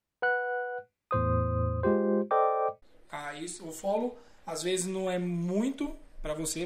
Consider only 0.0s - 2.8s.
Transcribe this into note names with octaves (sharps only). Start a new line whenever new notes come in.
B4 F#5 F#6
E2 A2 C5 D#6
G#3 F4 G4 C5
A4 C5 D5 D#5 G5 D6